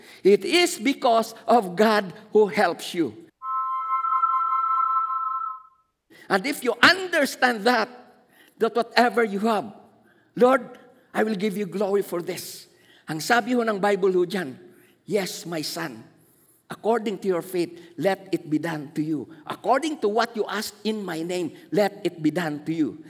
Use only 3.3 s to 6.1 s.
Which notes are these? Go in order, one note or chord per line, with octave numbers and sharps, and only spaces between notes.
C6 E6